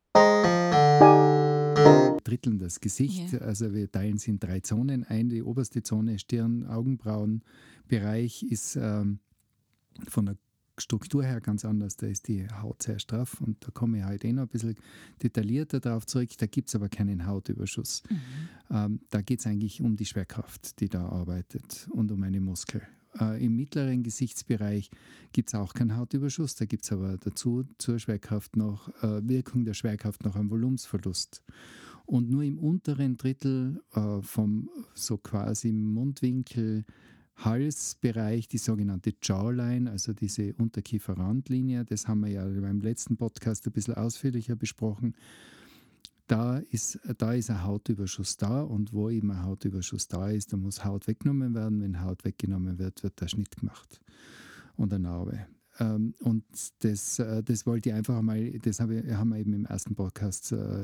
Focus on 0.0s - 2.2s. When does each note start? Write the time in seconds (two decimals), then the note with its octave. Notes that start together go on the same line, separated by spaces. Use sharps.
0.15 G#3 C5 D#5 G5 A#5
0.44 F3
0.72 D3
1.01 D#4 G4 D5 G#5
1.76 D3
1.85 C3 D4 F4 A#4 D#5 A#5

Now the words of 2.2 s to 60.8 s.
dritteln das Gesicht. Ja. Also wir teilen es in drei Zonen ein. Die oberste Zone, Stirn, Augenbrauenbereich, ist ähm, von der Struktur her ganz anders. Da ist die Haut sehr straff und da komme ich heute eh noch ein bisschen detaillierter darauf zurück. Da gibt es aber keinen Hautüberschuss. Mhm. Ähm, da geht es eigentlich um die Schwerkraft, die da arbeitet und um eine Muskel. Äh, Im mittleren Gesichtsbereich gibt es auch keinen Hautüberschuss, da gibt es aber dazu zur Schwerkraft noch äh, Wirkung der Schwerkraft noch einen Volumensverlust. Und nur im unteren Drittel äh, vom so quasi Mundwinkel Halsbereich, die sogenannte Jawline, also diese Unterkieferrandlinie, das haben wir ja beim letzten Podcast ein bisschen ausführlicher besprochen da ist, da ist ein Hautüberschuss da und wo eben ein Hautüberschuss da ist, da muss Haut weggenommen werden. Wenn Haut weggenommen wird, wird der Schnitt gemacht und eine Narbe. Ähm, und das, äh, das wollte ich einfach mal, das haben wir eben im ersten Podcast äh,